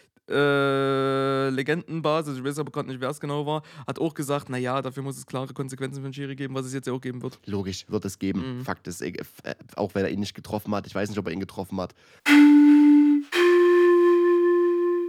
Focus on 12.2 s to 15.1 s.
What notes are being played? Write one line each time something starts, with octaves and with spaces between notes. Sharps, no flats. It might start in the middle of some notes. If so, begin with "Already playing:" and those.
D4
F4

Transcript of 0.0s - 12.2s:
äh, Legendenbasis, ich weiß aber gerade nicht, wer es genau war, hat auch gesagt, naja, dafür muss es klare Konsequenzen für den Schiri geben, was es jetzt ja auch geben wird. Logisch, wird es geben. Mhm. Fakt ist, äh, auch wenn er ihn nicht getroffen hat, ich weiß nicht, ob er ihn getroffen hat,